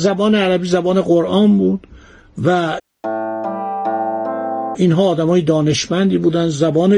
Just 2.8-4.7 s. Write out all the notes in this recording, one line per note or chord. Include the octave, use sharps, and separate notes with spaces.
A2
G3
A2
C4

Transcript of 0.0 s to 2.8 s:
زبان عربی زبان قرآن بود و